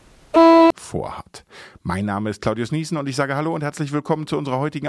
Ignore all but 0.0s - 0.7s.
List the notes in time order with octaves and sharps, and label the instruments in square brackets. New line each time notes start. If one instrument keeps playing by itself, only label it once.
[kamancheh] E4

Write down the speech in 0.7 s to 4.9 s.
vorhat. Mein Name ist Claudius Niesen und ich sage Hallo und herzlich willkommen zu unserer heutigen